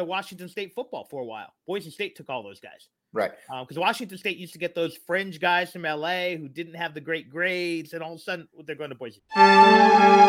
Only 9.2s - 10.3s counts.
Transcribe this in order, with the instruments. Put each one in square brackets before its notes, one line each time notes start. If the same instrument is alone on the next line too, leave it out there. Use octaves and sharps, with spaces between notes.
[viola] G3 [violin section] A5
[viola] A3
[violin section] G#5
[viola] G3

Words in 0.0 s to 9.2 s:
Washington State football for a while. Boise State took all those guys Right. Um, because Washington State used to get those fringe guys from LA who didn't have the great grades, and all of a sudden they're going to Boise